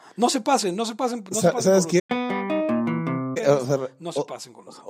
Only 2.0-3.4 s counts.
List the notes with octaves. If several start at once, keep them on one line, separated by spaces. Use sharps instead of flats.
B3
G3
D#4
A#2
E3
C3